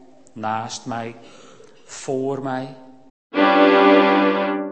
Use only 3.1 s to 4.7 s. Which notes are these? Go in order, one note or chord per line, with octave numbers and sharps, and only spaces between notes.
G3 C#4 D4 F4 G4 B4